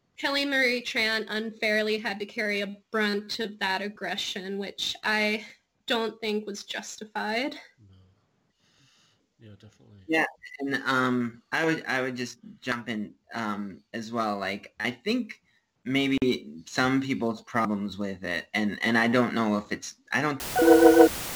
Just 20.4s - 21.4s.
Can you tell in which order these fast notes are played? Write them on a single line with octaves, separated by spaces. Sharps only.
F#5 B4 E4 A#4